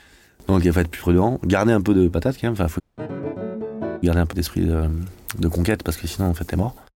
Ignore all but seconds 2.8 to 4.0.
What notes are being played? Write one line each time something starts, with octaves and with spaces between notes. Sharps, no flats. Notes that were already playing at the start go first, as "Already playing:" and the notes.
B2 D#3
C#3 E3 F#3
D3 C4 D4 E4
F#3 G#3 A3
D2 A3 A4
E2 E4 F#4 G4 D5 F#5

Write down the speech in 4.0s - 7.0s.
garder un peu d'esprit de, de conquête parce que sinon, en fait, t'es mort.